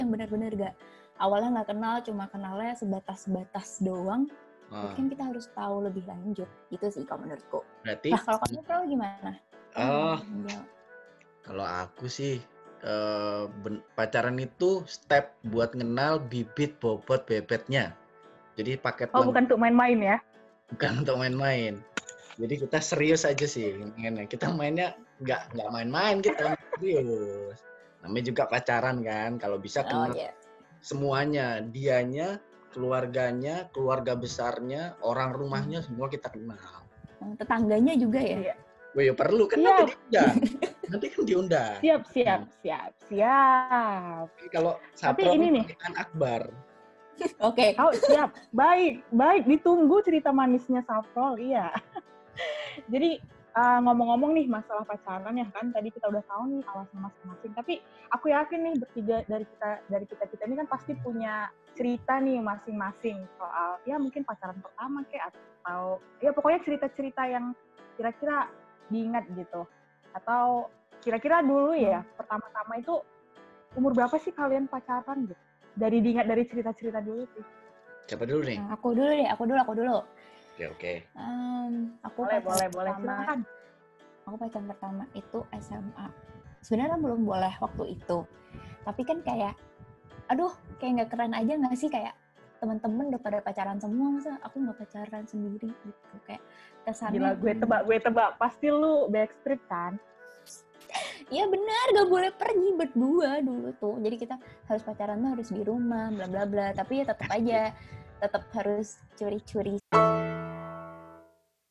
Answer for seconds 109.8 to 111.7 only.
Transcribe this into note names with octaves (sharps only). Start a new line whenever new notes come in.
E2 A4 E5 C#6 E6